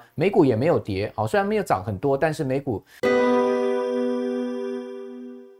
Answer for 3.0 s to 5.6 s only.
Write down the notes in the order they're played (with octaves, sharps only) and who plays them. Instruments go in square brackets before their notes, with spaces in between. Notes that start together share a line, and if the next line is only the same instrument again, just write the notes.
[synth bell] B3 G4 [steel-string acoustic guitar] B4 D#5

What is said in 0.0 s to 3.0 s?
美股也没有跌，好，虽然没有涨很多，但是美股